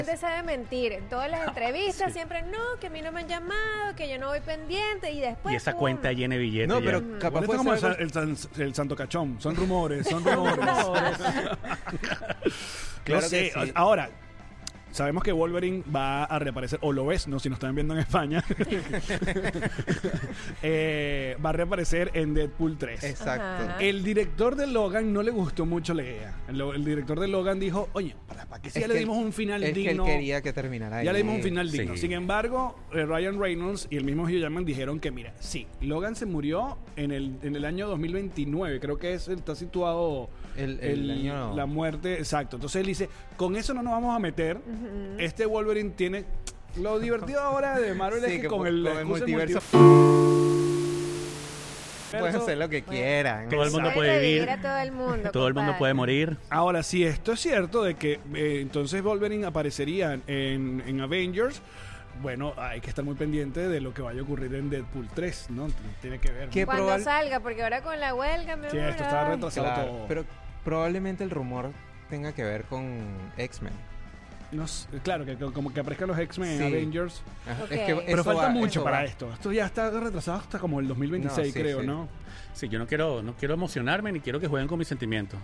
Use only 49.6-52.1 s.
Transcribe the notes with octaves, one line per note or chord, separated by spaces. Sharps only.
D3 F4 F#4 B5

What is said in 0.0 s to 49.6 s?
gente sabe mentir. En todas las entrevistas siempre, no, que a mí no me han llamado, que yo no voy pendiente y después... y esa ¡pum! cuenta llena de billetes. No, ya. pero Bueno, capaz es como el, san- santo cachón. Son rumores, son rumores. Claro no sé. que sí. Ahora, sabemos que Wolverine va a reaparecer, o lo ves, no si nos están viendo en España. Eh, va a reaparecer en Deadpool 3. Exacto. Ajá. El director de Logan no le gustó mucho la idea. El, el director de Logan dijo, oye, ¿para, para qué si Es ya le dimos un final es que él digno? quería que terminara ahí. Ya le dimos un final digno. Sí. Sin embargo, eh, Ryan Reynolds y el mismo Hugh Jackman dijeron que, mira, sí, Logan se murió en el, en el año 2029. Creo que es, está situado El- el año- la muerte. Exacto. Entonces él dice, con eso no nos vamos a meter. Este Wolverine tiene... Lo divertido ahora de Marvel Sí, es que, que con el, con el excusa multiverso